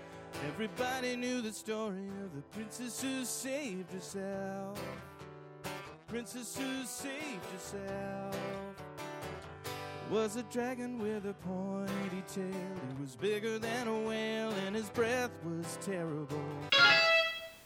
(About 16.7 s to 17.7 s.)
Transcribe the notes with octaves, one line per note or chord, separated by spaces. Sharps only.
C#5
F5
G#4
E5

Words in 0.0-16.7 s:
Everybody knew the story of the princess who saved herself. Princess who saved herself was a dragon with a pointy tail. He was bigger than a whale, and his breath was terrible.